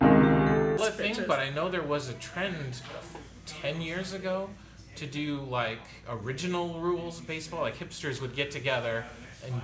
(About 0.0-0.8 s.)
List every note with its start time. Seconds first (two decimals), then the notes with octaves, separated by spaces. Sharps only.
0.01 C#2 C3 D#3 G#3
0.23 G4
0.47 A4